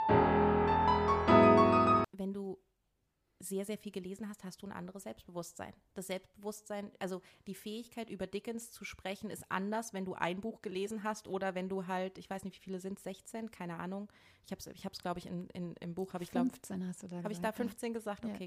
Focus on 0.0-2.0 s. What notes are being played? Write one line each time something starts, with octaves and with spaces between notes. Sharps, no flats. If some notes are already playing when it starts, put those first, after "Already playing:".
Already playing: A5
E1 E2 B2 G#3 C#4
A5
B5
C#6
G#2 F#3 B3 E4 D#6
D#6
C#6
D#6
D#6